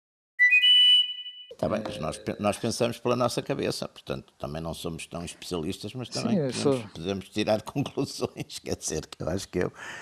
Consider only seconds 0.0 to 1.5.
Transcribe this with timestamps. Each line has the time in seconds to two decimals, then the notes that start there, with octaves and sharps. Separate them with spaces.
0.40 B6
0.51 D#7
0.62 F#7